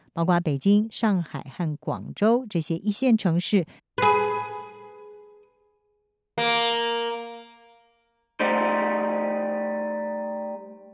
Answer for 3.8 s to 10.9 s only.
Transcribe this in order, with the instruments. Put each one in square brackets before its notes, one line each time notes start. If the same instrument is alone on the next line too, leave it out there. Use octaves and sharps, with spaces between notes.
[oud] G#4 B4
[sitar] A#3
[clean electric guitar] G3 A3 D#4 C5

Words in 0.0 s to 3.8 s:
包括北京、上海和广州这些一线城市，